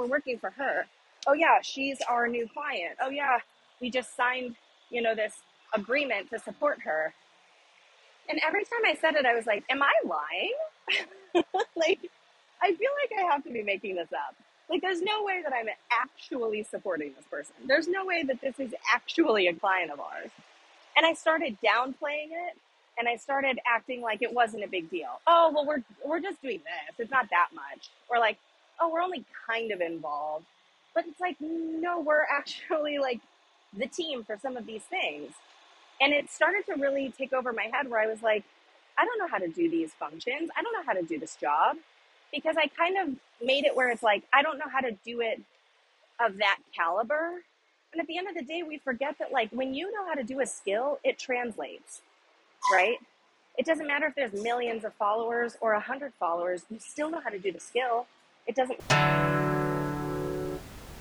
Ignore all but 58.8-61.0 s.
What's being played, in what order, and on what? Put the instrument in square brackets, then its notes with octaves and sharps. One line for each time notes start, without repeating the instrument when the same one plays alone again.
[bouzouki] D3 E3 F#3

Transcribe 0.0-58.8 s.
we're working for her. Oh, yeah, she's our new client. Oh, yeah, we just signed, you know, this agreement to support her. And every time I said it, I was like, Am I lying? like, I feel like I have to be making this up. Like, there's no way that I'm actually supporting this person. There's no way that this is actually a client of ours. And I started downplaying it and I started acting like it wasn't a big deal. Oh, well, we're, we're just doing this. It's not that much. Or like, oh, we're only kind of involved. But it's like, no, we're actually like the team for some of these things. And it started to really take over my head where I was like, I don't know how to do these functions. I don't know how to do this job because I kind of made it where it's like, I don't know how to do it of that caliber. And at the end of the day, we forget that, like, when you know how to do a skill, it translates, right? It doesn't matter if there's millions of followers or a hundred followers, you still know how to do the skill. It doesn't